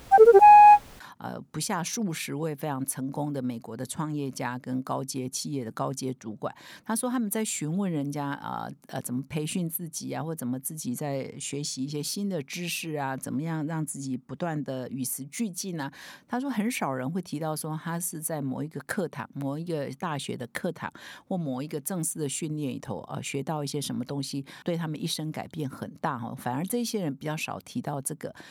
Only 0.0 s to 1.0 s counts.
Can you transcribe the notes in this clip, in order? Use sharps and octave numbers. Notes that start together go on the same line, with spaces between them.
G5
A4
A#4
G4
G#5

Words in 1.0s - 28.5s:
呃不下数十位非常成功的美国的创业家跟高阶企业的高阶主管。他说他们在询问人家家啊呃怎么培训自己啊，或怎么自己在学习一些新的知识啊，怎么样让自己不断的与时俱进呢？他说很少人会提到说他是在某一个课堂、某一个大学的课堂或某一个正式的训练里头啊学到一些什么东西，对他们一生改变很大哈。反而这些人比较少提到这个，